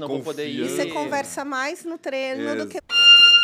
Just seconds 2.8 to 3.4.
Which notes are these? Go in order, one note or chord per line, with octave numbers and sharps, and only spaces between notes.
F6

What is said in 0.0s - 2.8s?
não vou poder ir. E você conversa mais no treino do que